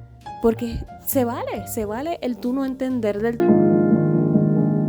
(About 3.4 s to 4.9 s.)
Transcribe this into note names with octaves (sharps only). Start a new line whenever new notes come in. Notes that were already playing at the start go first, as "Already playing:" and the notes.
Already playing: A#1 F4
G#2 D#3
A#1
G#2 D#3
A#1
G#2 D#3
A#1